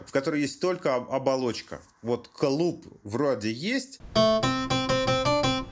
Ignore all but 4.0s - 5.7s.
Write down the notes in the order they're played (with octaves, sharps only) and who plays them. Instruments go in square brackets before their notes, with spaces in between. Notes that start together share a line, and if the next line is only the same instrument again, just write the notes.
[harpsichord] A3
C4
C4
C4
C4
D4
C4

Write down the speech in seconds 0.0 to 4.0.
в которой есть только оболочка. Вот клуб вроде есть,